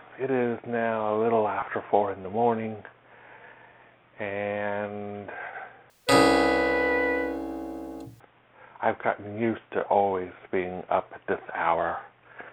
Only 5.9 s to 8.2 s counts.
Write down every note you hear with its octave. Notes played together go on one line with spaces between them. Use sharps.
C2 C#3 B4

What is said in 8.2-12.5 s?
I've gotten used to always being up at this hour,